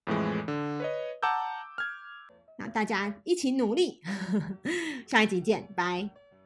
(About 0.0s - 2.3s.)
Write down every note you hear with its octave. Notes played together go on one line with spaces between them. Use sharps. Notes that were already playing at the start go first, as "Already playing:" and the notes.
F2 A2 E3 G#3
D3
B4 C#5 D#5
F#5 A5 A#5 D6 E6 G6
F6 G#6